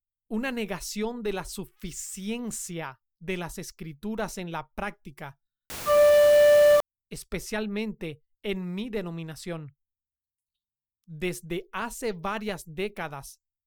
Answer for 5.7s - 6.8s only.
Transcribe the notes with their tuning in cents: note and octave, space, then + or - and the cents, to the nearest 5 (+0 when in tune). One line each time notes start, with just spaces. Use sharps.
D5 +5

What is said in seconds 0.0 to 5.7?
una negación de la suficiencia de las escrituras en la práctica,